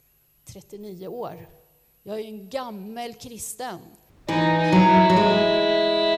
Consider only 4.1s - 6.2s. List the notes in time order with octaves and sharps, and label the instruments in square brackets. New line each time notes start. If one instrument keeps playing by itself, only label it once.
[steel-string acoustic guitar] E3 [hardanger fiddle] D#4
[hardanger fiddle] D#4
[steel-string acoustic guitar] F#3
[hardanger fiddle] E4
[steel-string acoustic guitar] F#3
G#3